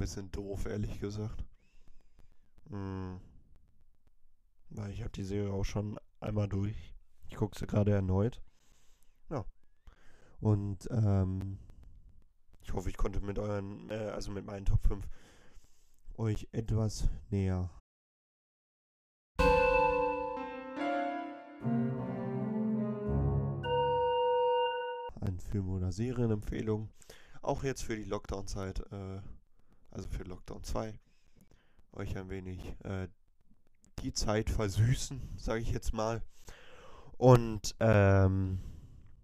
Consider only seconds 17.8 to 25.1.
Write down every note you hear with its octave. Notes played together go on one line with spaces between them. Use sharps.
D4 B4 C5 A5
C4
D4 E4 C#5 F5
C3 A#3
C3 G3
C3 A3
G#3
G1 C#2
B4 A#5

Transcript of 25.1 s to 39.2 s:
an Film- oder Serienempfehlungen. Auch jetzt für die Lockdown-Zeit, äh, also für Lockdown 2, euch ein wenig äh, die Zeit versüßen, sage ich jetzt mal. Und ähm,